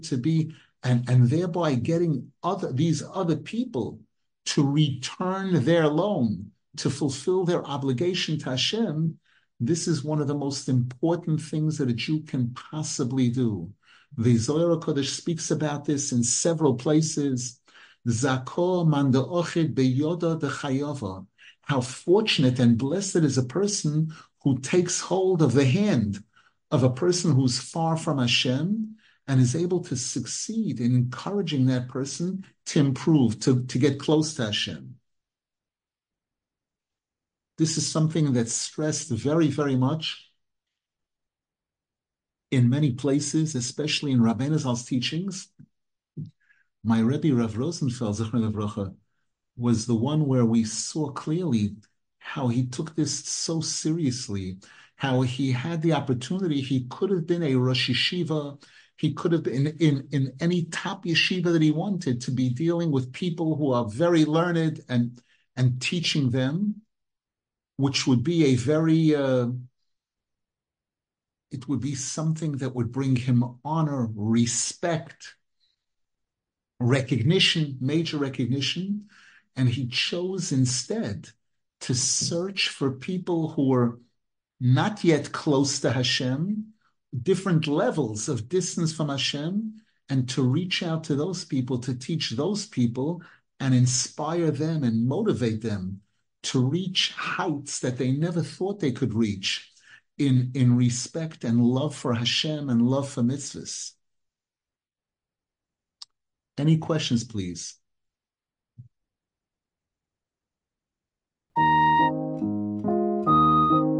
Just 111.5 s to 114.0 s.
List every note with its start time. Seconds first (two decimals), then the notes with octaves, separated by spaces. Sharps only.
111.56 D#2 A#5
111.99 D#3 C4 D#4
112.41 G#2
112.84 G#3 F4
113.27 D#2 D#6
113.70 D#3 C4